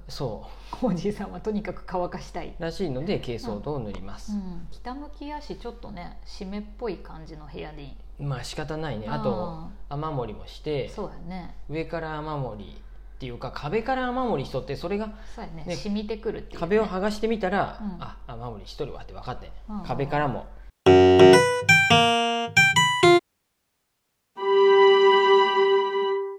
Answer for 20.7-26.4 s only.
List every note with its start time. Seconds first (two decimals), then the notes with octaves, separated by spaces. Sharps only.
20.87 F#2
21.20 F#2
21.33 B4
21.69 G5
21.91 A#3
22.57 G5
22.76 B5
23.03 F4
24.39 G4 B5